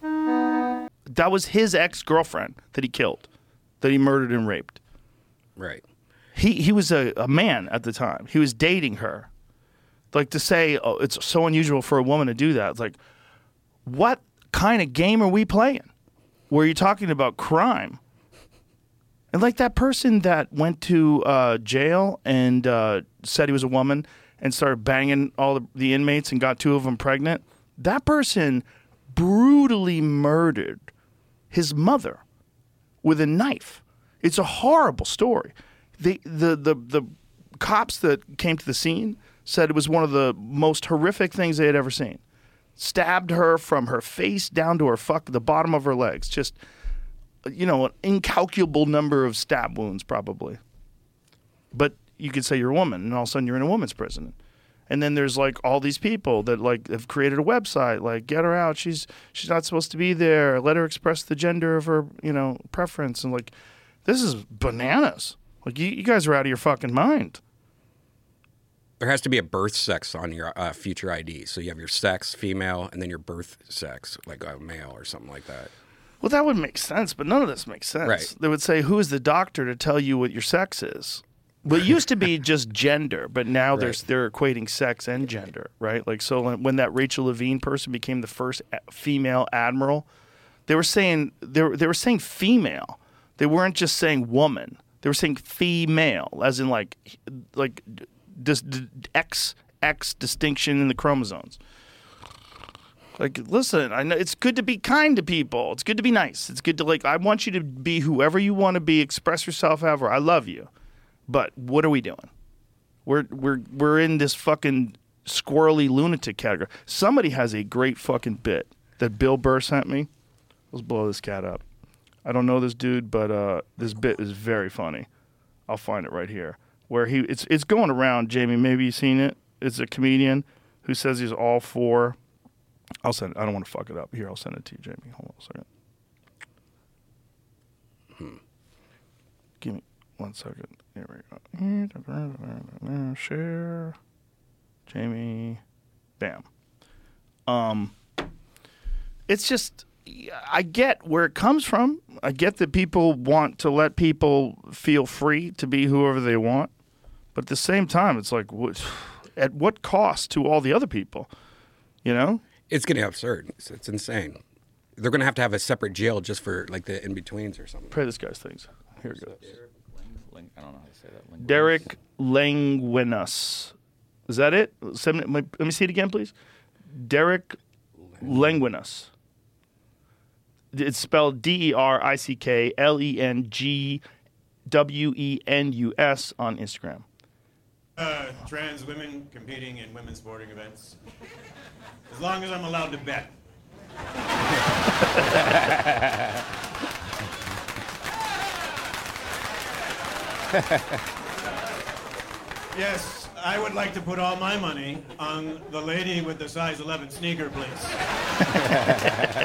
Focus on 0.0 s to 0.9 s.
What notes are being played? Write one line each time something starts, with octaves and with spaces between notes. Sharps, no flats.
D#4
B3
B3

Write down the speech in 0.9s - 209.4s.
that was his ex-girlfriend that he killed, that he murdered and raped. Right. He he was a, a man at the time. He was dating her. Like to say oh, it's so unusual for a woman to do that. It's like what kind of game are we playing? Where you're talking about crime. And like that person that went to uh, jail and uh, said he was a woman and started banging all the, the inmates and got two of them pregnant, that person brutally murdered his mother with a knife. It's a horrible story. The, the, the, the cops that came to the scene said it was one of the most horrific things they had ever seen. Stabbed her from her face down to her fuck the bottom of her legs. Just you know, an incalculable number of stab wounds, probably. But you could say you're a woman, and all of a sudden you're in a woman's prison. And then there's like all these people that like have created a website, like get her out. She's she's not supposed to be there. Let her express the gender of her, you know, preference. And like, this is bananas. Like you, you guys are out of your fucking mind. There has to be a birth sex on your uh, future ID. So you have your sex, female, and then your birth sex, like a male or something like that. Well, that would make sense, but none of this makes sense. Right. They would say, "Who is the doctor to tell you what your sex is?" Well, it used to be just gender, but now there's they're equating sex and gender, right? Like so, when- that Rachel Levine person became the first female admiral, they were saying they were, they were saying female. They weren't just saying woman. They were saying female, as in like like dis, X distinction in the chromosomes. Like, listen, I know it's good to be kind to people. It's good to be nice. It's good to like. I want you to be whoever you want to be. Express yourself however. I love you, but what are we doing? We're we're we're in this fucking squirrely lunatic category. Somebody has a great fucking bit that Bill Burr sent me. Let's blow this cat up. I don't know this dude, but uh, this bit is very funny. I'll find it right here. Where he it's it's going around. Jamie, maybe you've seen it. It's a comedian who says he's all for. I'll send. it. I don't want to fuck it up. Here, I'll send it to you, Jamie. Hold on a second. Give me one second. Here we go. Share. Jamie. Bam. Um. It's just. I get where it comes from. I get that people want to let people feel free to be whoever they want, but at the same time, it's like, what, at what cost to all the other people? You know, It's getting absurd. It's, it's insane. They're going to have to have a separate jail just for like the in betweens or something. Pray this guy's things. Here it goes. Ling- I don't know how to say that. Linguist. Derick Lengwenus. Is that it? Send me- Let me see it again, please. Derick Lengwenus. It's spelled D E R I C K L E N G W E N U S on Instagram. Uh, trans women competing in women's sporting events. As long as I'm allowed to bet. yes, I would like to put all my money on the lady with the size 11 sneaker, please.